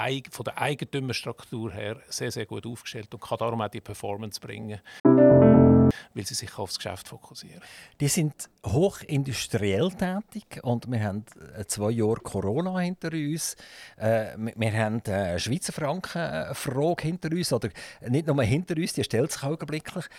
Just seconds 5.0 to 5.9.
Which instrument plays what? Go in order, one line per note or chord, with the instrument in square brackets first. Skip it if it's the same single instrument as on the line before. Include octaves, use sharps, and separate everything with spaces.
[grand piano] C3 E4
D4
F1
A3
F1 A3